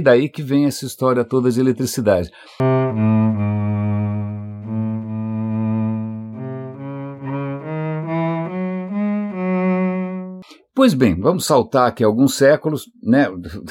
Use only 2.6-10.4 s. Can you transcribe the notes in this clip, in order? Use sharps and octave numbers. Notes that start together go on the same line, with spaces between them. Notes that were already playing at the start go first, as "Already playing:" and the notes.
Already playing: C3
A2
G#2
A2
A2
C3
C#3
C#3
D#3
E3
F#3
G#3
F#3